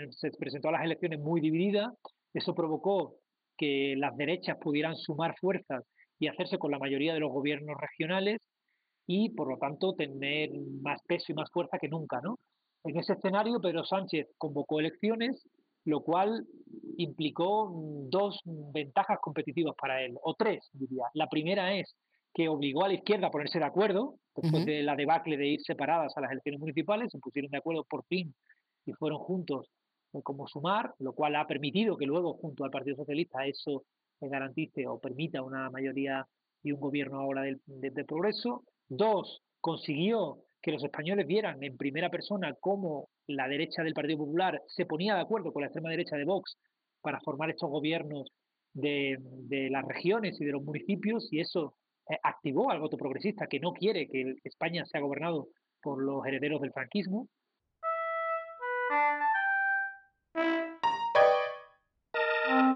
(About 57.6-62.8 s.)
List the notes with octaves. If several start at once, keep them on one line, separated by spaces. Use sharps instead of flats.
E5
B4
D4
A5
G5
E4
A#5
B4 D5 D#5 G5 C#6 G#6
A#4 D#5 A5
C4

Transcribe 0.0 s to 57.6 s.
se, presentó a las elecciones muy dividida. Eso provocó que las derechas pudieran sumar fuerzas y hacerse con la mayoría de los gobiernos regionales y, por lo tanto, tener más peso y más fuerza que nunca. En ese escenario, Pedro Sánchez convocó elecciones lo cual implicó dos ventajas competitivas para él, o tres, diría. La primera es que obligó a la izquierda a ponerse de acuerdo, después de la debacle de ir separadas a las elecciones municipales, se pusieron de acuerdo por fin y fueron juntos eh, como sumar, lo cual ha permitido que luego, junto al Partido Socialista, eso garantice o permita una mayoría y un gobierno ahora del, de, progreso. Dos, consiguió que los españoles vieran en primera persona cómo la derecha del Partido Popular se ponía de acuerdo con la extrema derecha de Vox para formar estos gobiernos de, las regiones y de los municipios y eso eh, activó al voto progresista que no quiere que España sea gobernado por los herederos del franquismo.